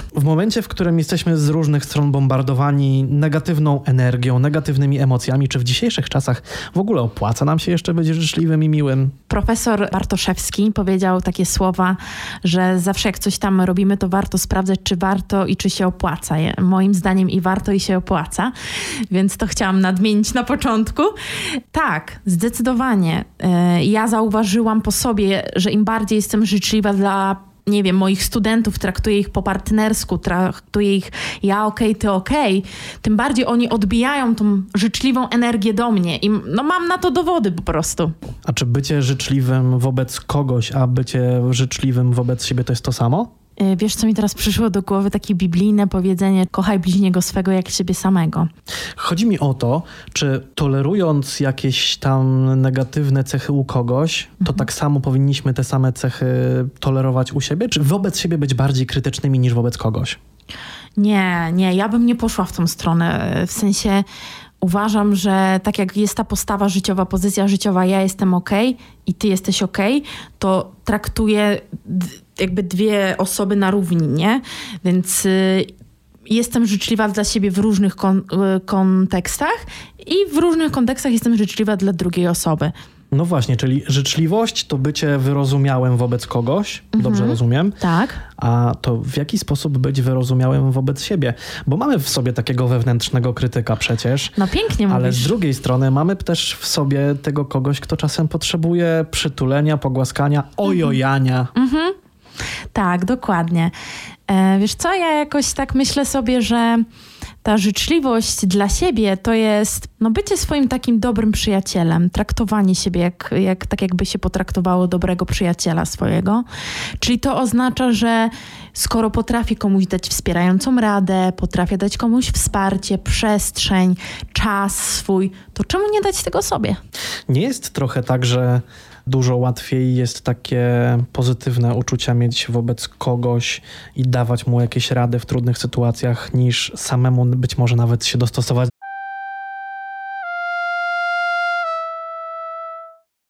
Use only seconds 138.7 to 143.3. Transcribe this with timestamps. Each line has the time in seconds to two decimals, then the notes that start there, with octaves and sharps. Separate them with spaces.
138.83 G5
140.23 F5
141.64 E5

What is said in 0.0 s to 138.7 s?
W momencie, w którym jesteśmy z różnych stron bombardowani negatywną energią, negatywnymi emocjami, czy w dzisiejszych czasach w ogóle opłaca nam się jeszcze być życzliwym i miłym? Profesor Bartoszewski powiedział takie słowa, że zawsze jak coś tam robimy, to warto sprawdzać, czy warto i czy się opłaca. Moim zdaniem i warto i się opłaca, więc to chciałam nadmienić na początku. Tak, zdecydowanie. E, ja zauważyłam po sobie, że im bardziej jestem życzliwa dla nie wiem, moich studentów, traktuję ich po partnersku, traktuję ich ja okej, okay, ty okej, okay, tym bardziej oni odbijają tą życzliwą energię do mnie i no mam na to dowody po prostu. A czy bycie życzliwym wobec kogoś, a bycie życzliwym wobec siebie to jest to samo? Y, wiesz, co mi teraz przyszło do głowy? Takie biblijne powiedzenie: kochaj bliźniego swego jak siebie samego. Chodzi mi o to, czy tolerując jakieś tam negatywne cechy u kogoś, to mhm. tak samo powinniśmy te same cechy tolerować u siebie, czy wobec siebie być bardziej krytycznymi niż wobec kogoś? Nie, nie, ja bym nie poszła w tą stronę. W sensie uważam, że tak jak jest ta postawa życiowa, pozycja życiowa, ja jestem ok i ty jesteś ok, to traktuję jakby dwie osoby na równi, nie? Więc y, jestem życzliwa dla siebie w różnych kon y, kontekstach i w różnych kontekstach jestem życzliwa dla drugiej osoby. No właśnie, czyli życzliwość to bycie wyrozumiałym wobec kogoś, mhm. dobrze rozumiem? Tak. A to w jaki sposób być wyrozumiałym wobec siebie? Bo mamy w sobie takiego wewnętrznego krytyka przecież. No pięknie Ale mówisz. z drugiej strony mamy też w sobie tego kogoś, kto czasem potrzebuje przytulenia, pogłaskania, ojojania. Mhm. Tak, dokładnie. E, wiesz co, ja jakoś tak myślę sobie, że ta życzliwość dla siebie to jest no, bycie swoim takim dobrym przyjacielem, traktowanie siebie jak, jak, tak, jakby się potraktowało dobrego przyjaciela swojego. Czyli to oznacza, że skoro potrafię komuś dać wspierającą radę, potrafię dać komuś wsparcie, przestrzeń, czas swój, to czemu nie dać tego sobie? Nie jest trochę tak, że dużo łatwiej jest takie pozytywne uczucia mieć wobec kogoś i dawać mu jakieś rady w trudnych sytuacjach, niż samemu być może nawet się dostosować